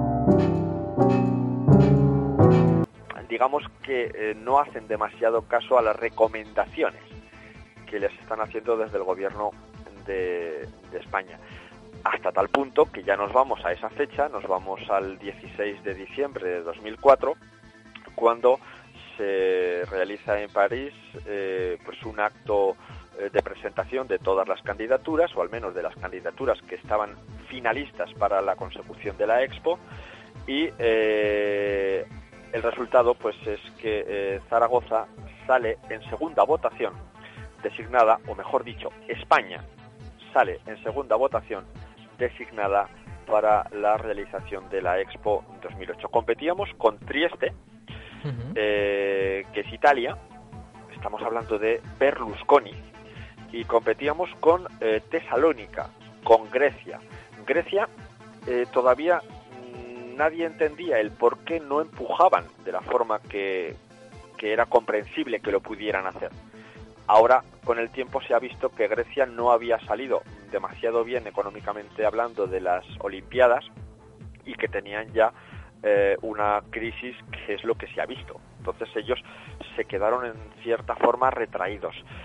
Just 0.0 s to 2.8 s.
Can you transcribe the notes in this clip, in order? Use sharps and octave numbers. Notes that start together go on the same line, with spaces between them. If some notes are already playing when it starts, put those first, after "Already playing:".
Already playing: C#2 B2 D4
G2 E3 G3 D4 F#4
B2 F#3 C#4 G4
D2 C#3 G3
A2 E3 B3 F#4